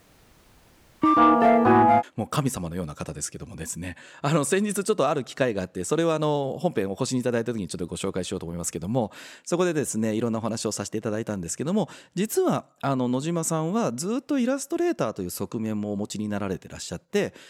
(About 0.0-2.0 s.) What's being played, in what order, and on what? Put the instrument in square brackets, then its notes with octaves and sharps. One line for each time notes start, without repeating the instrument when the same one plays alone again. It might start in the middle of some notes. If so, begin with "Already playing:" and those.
[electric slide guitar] D#4 [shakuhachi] D6
[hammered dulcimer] E3 A#3 [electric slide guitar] D#4
[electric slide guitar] A4 A#4 E5 [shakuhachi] F5
[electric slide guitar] A2 E4 [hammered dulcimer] B3 G#5 [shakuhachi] F#4
[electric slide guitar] A2 [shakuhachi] F5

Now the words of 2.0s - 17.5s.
もう神様のような方ですけどもですね。あの、先日ちょっとある機会があって、それはあの、本編お越しいただいた時にちょっとご紹介しようと思いますけども、そこでですね、いろんなお話をさせていただいたんですけども、実は、あの、野島さんはずっとイラストレーターという側面もお持ちになられてらっしゃって、